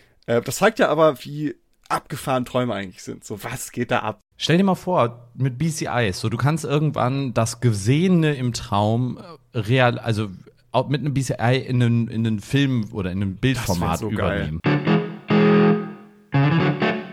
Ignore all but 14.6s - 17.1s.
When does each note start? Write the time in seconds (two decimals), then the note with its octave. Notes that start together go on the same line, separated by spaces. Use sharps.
14.66 D3 F#3
14.87 E3 G#3
15.30 E3 G#3
16.34 C#3
16.43 D3
16.51 E3
16.60 D3 F#3
16.82 F#3 A3